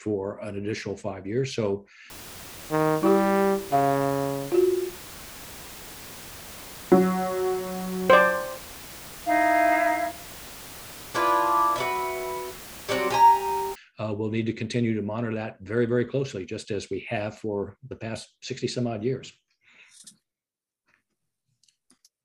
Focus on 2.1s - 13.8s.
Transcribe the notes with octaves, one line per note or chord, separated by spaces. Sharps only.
D#3
G3 E4 G4
C#3 F5
F4 F#4
F#3
C5 D5
D#4 E4 F5
D4 E4 F4 B4
F#4 B4 E5
F#3 G3 C4 F#4
G4 G#5 A#5